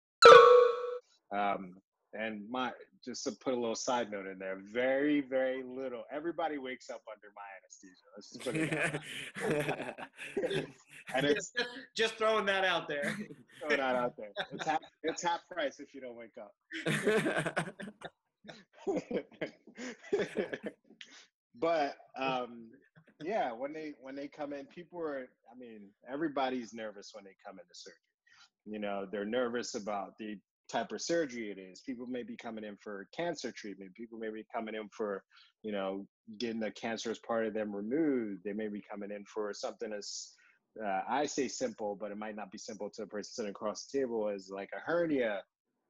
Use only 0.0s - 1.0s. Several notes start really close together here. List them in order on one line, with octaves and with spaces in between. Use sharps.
E6 A#4 D6 B4 C#6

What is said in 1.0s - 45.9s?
Um, and my just to put a little side note in there very very little everybody wakes up under my anesthesia. Let's just put it and it's just, just throwing that out there. throw that out there. It's half it's half price if you don't wake up but um yeah when they when they come in people are i mean everybody's nervous when they come into surgery. You know they're nervous about the type of surgery it is. People may be coming in for cancer treatment. People may be coming in for you know getting the cancerous part of them removed. They may be coming in for something as uh, i say simple but it might not be simple to a person sitting across the table as like a hernia